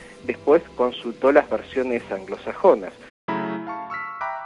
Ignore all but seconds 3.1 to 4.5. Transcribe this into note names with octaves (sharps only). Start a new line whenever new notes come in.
C#3 F#3 A3 E4 A#5 B5
F5 A5 C#6
C#6 E6 F6 B6
E5 G5 A#5 B5 D6 F#6